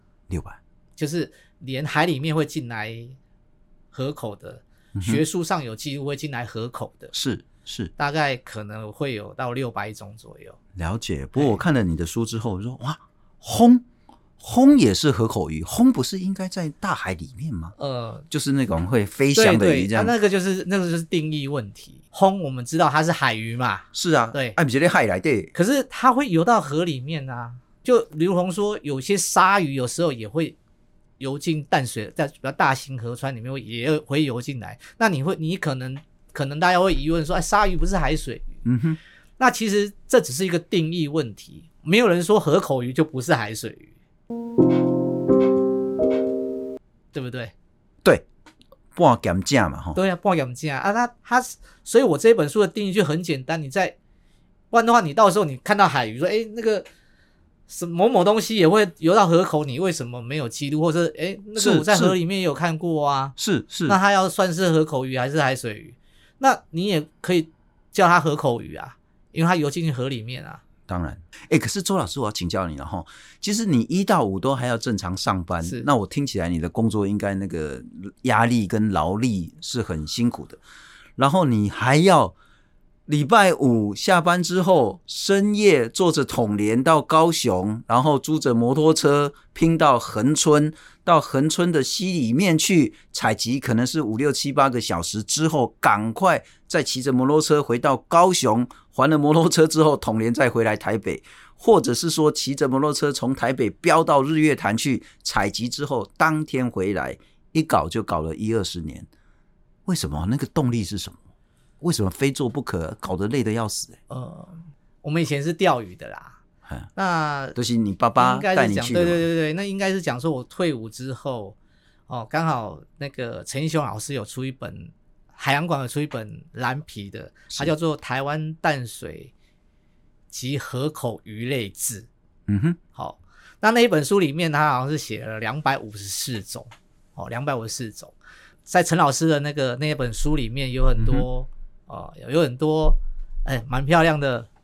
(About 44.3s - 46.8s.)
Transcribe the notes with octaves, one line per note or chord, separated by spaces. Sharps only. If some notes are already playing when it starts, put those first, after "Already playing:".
Already playing: A#3 A#4
C3 F3 C4 D#4
G3 C4 G4
C4 G4 A#4 D#5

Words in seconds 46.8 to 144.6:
对不对？对，半减价嘛，哈。对呀、啊，半减价啊，那他，所以我这本书的定义就很简单。你在，不然的话，你到时候你看到海鱼说，哎，那个什么某某东西也会游到河口，你为什么没有记录？或者，哎，那个我在河里面也有看过啊。是是，是。那它要算是河口鱼还是海水鱼？那你也可以叫它河口鱼啊，因为它游进去河里面啊。当然，哎、欸，可是周老师，我要请教你了哈。其实你一到五都还要正常上班，是那我听起来你的工作应该那个压力跟劳力是很辛苦的。然后你还要礼拜五下班之后深夜坐着统联到高雄，然后租着摩托车拼到恒春，到恒春的溪里面去采集，可能是五六七八个小时之后，赶快再骑着摩托车回到高雄。还了摩托车之后，统联再回来台北，或者是说骑着摩托车从台北飙到日月潭去采集之后，当天回来，一搞就搞了一二十年。为什么？那个动力是什么？为什么非做不可？搞得累得要死、欸？呃，我们以前是钓鱼的啦，嗯、那都是你爸爸带你去的。对对对对，那应该是讲说我退伍之后，哦，刚好那个陈义雄老师有出一本。海洋馆有出一本蓝皮的，它叫做《台湾淡水及河口鱼类志》。嗯哼，好，那那一本书里面，他好像是写了两百五十四种，哦，两百五十四种，在陈老师的那个那一本书里面有很多，哼呃，有很多，哎，蛮漂亮的